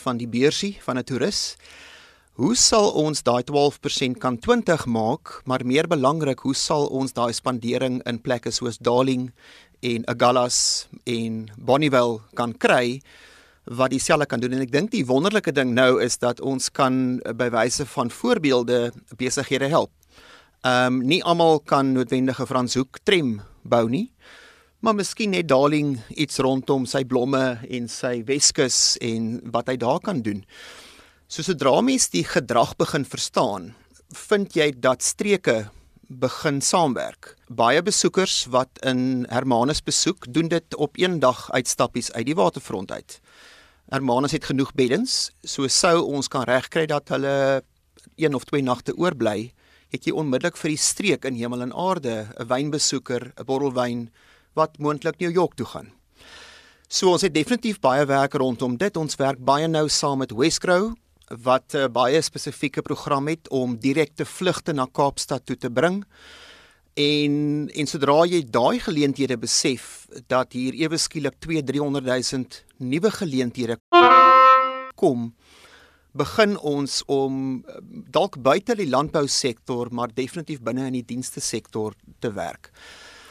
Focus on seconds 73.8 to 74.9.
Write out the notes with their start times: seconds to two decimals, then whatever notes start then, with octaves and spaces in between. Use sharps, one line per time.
73.93 F4
74.01 B3
74.09 C4